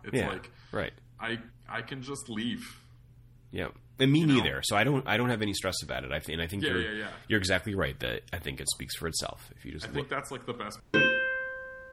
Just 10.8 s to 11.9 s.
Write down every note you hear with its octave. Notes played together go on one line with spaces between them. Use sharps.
C5